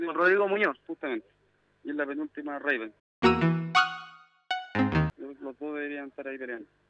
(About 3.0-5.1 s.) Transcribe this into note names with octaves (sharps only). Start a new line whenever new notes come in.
E2 A#3 F#4 A#5 E6 D#7
E3
F#5 C#6 D#6 F6 F#6
F#5
G#2 C4
D#2 D#3